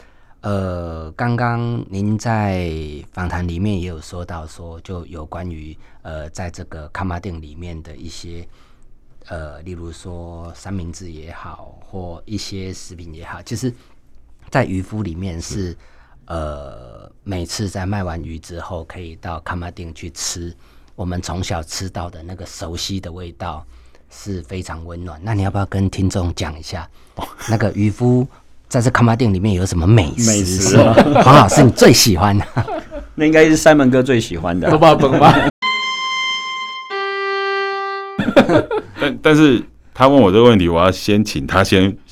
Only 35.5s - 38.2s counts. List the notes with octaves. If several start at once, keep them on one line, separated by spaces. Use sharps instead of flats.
C6
G4